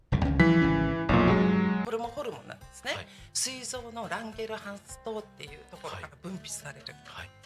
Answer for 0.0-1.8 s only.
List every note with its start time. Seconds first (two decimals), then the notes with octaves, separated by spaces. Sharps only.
0.12 F1 C2 A2
0.25 C#2 D#3 C#4
0.39 E3 F3 G3 B6
0.61 G#1 C#3 C#4
1.09 F1 B1 A#2
1.27 G2 F#3 G#3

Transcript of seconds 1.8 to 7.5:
これもホルモンなんですね、はい。膵臓のランゲルハンス糖っていうところから分泌される、はい。